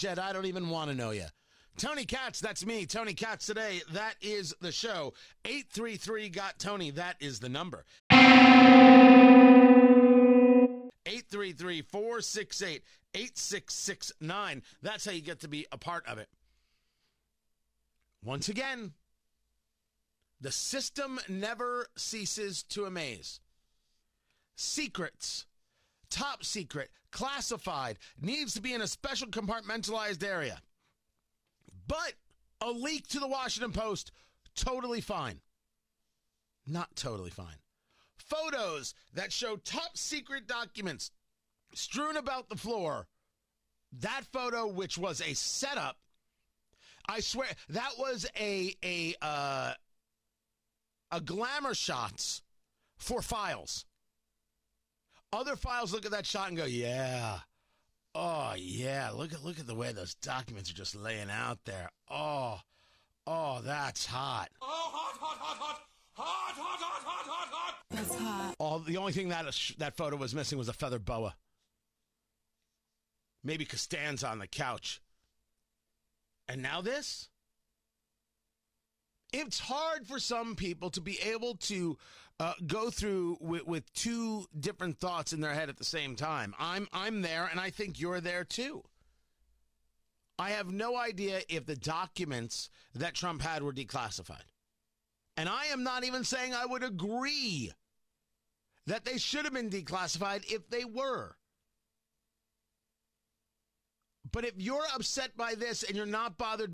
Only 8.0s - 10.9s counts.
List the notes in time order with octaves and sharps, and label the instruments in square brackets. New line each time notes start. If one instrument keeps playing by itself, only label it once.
[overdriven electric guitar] B3 C4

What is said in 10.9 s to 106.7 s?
833 468 8669. That's how you get to be a part of it. Once again, the system never ceases to amaze. Secrets, top secret, classified, needs to be in a special compartmentalized area. But a leak to the Washington Post totally fine. Not totally fine. Photos that show top secret documents strewn about the floor. That photo, which was a setup, I swear that was a a uh, a glamour shots for files. Other files look at that shot and go, "Yeah, oh yeah, look at look at the way those documents are just laying out there. Oh, Oh, that's hot. Oh, hot, hot, hot, hot. Hot, hot, hot, hot, hot, hot. That's hot. All the only thing that that photo was missing was a feather boa. Maybe Costanza on the couch. And now this? It's hard for some people to be able to uh, go through with, with two different thoughts in their head at the same time. I'm I'm there, and I think you're there too. I have no idea if the documents that Trump had were declassified. And I am not even saying I would agree that they should have been declassified if they were. But if you're upset by this and you're not bothered